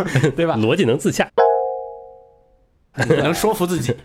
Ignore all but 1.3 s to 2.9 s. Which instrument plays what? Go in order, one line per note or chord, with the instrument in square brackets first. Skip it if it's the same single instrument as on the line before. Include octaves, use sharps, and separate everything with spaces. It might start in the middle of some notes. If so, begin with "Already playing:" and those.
[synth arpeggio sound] A#4 C5 E5 F#5 G#5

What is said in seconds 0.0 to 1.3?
对吧？逻辑能自洽。